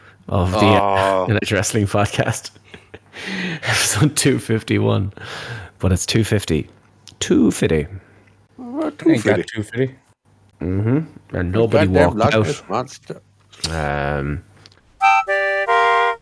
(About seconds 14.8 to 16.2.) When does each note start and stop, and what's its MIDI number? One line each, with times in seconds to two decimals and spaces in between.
15.01 15.18 79
15.01 15.18 81
15.01 15.18 87
15.01 15.18 88
15.26 15.64 67
15.26 15.64 74
15.67 16.10 67
15.67 16.10 70
15.67 16.10 77
15.67 16.10 84